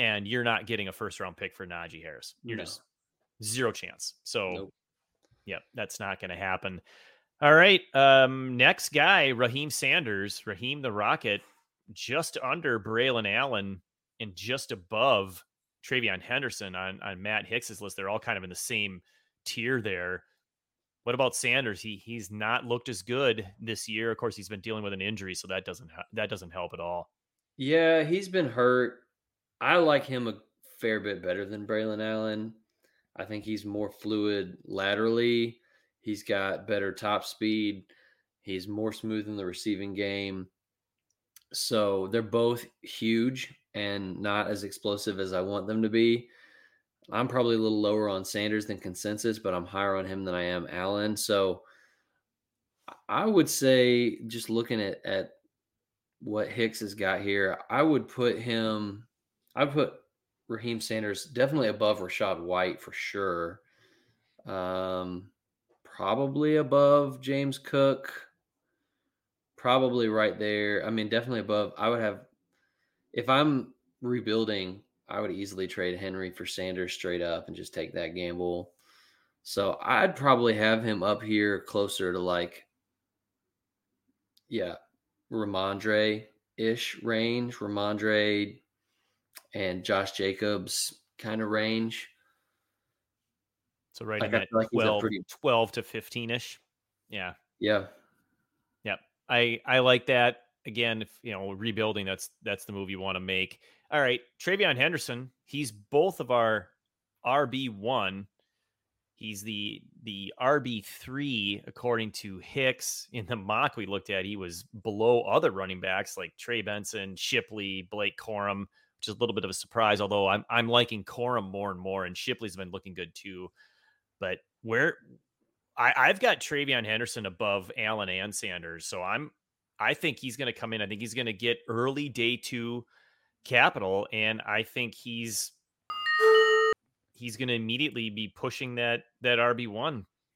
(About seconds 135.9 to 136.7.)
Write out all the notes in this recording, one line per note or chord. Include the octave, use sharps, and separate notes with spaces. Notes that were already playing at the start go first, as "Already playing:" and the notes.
Already playing: D#6
A#6
A4
F#7